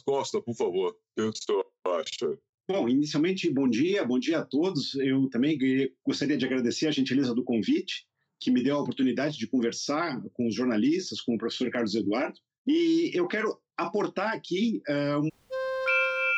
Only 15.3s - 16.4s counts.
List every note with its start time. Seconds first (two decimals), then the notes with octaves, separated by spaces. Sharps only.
15.51 C5
15.86 F6 D7 E7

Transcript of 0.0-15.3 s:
Costa, por favor, o que o senhor acha? Bom, inicialmente, bom dia, bom dia a todos. Eu também gostaria de agradecer a gentileza do convite, que me deu a oportunidade de conversar com os jornalistas, com o professor Carlos Eduardo. E eu quero aportar aqui uh,